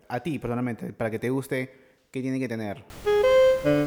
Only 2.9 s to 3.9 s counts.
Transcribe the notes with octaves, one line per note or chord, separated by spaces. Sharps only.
G#4
C5
D3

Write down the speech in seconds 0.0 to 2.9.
A ti, personalmente, para que te guste, ¿qué tiene que tener?